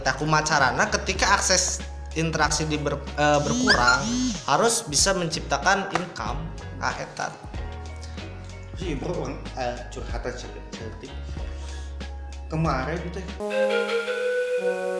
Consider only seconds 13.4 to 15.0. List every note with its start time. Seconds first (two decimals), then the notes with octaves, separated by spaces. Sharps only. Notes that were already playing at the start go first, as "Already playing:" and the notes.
Already playing: G#3
13.50 C5
13.69 A#4
13.87 A#4
14.05 B4
14.60 F#3